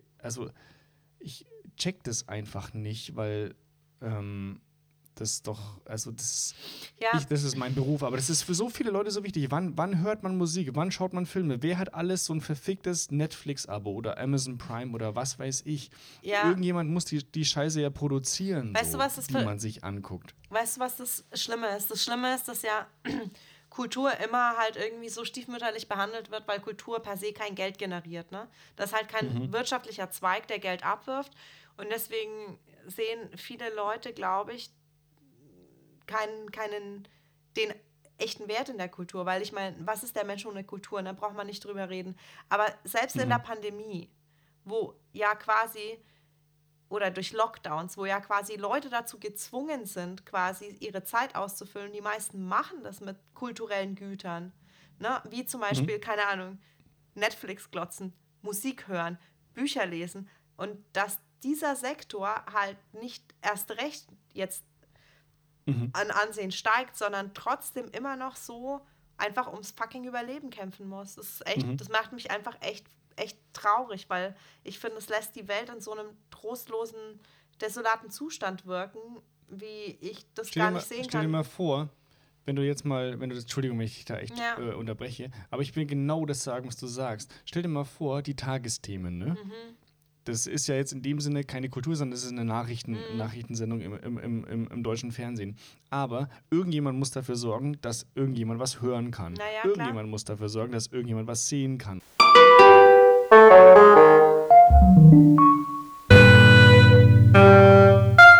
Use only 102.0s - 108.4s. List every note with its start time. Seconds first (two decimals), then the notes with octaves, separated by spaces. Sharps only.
102.20 D6
102.35 B4
102.59 G4
103.31 A3
103.51 F#3
103.75 G#3
103.96 D#3
104.51 F5
104.70 C#2
104.82 F#3
104.97 D#3
105.12 D4
105.38 C#6
106.11 G2 A#2 D3 B4
107.35 G3
108.18 F5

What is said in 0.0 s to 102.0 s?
also, ich check das einfach nicht, weil ähm, das doch, also das, ja. ich, das ist mein Beruf, aber das ist für so viele Leute so wichtig. Wann, wann hört man Musik? Wann schaut man Filme? Wer hat alles so ein verficktes Netflix-Abo oder Amazon Prime oder was weiß ich? Ja. Irgendjemand muss die, die Scheiße ja produzieren, weißt so, du, was das die man sich anguckt. Weißt du, was das Schlimme ist? Das Schlimme ist, dass ja Kultur immer halt irgendwie so stiefmütterlich behandelt wird, weil Kultur per se kein Geld generiert. Ne? Das ist halt kein mhm. wirtschaftlicher Zweig, der Geld abwirft. Und deswegen sehen viele Leute, glaube ich, keinen, keinen, den echten Wert in der Kultur. Weil ich meine, was ist der Mensch ohne Kultur? Da braucht man nicht drüber reden. Aber selbst mhm. in der Pandemie, wo ja quasi oder durch Lockdowns, wo ja quasi Leute dazu gezwungen sind, quasi ihre Zeit auszufüllen. Die meisten machen das mit kulturellen Gütern. Ne? Wie zum Beispiel, mhm. keine Ahnung, Netflix glotzen, Musik hören, Bücher lesen. Und dass dieser Sektor halt nicht erst recht jetzt mhm. an Ansehen steigt, sondern trotzdem immer noch so einfach ums fucking Überleben kämpfen muss. Das ist echt, mhm. das macht mich einfach echt echt traurig, weil ich finde, es lässt die Welt in so einem trostlosen, desolaten Zustand wirken, wie ich das stell gar nicht mal, sehen stell kann. Stell dir mal vor, wenn du jetzt mal, wenn du das, Entschuldigung, wenn ich dich da echt ja. äh, unterbreche, aber ich will genau das sagen, was du sagst. Stell dir mal vor, die Tagesthemen, ne? Mhm das ist ja jetzt in dem Sinne keine Kultur, sondern das ist eine Nachrichten, mhm. Nachrichtensendung im, im, im, im, deutschen Fernsehen. Aber irgendjemand muss dafür sorgen, dass irgendjemand was hören kann. Naja, irgendjemand klar. muss dafür sorgen, dass irgendjemand was sehen kann